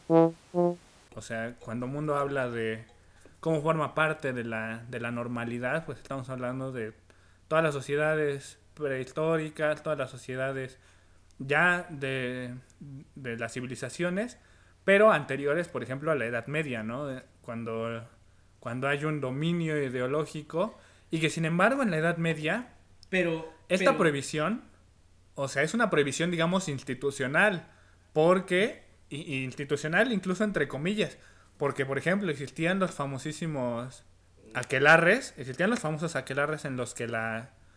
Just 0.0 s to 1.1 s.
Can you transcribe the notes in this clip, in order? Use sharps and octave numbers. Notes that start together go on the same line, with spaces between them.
E3
F3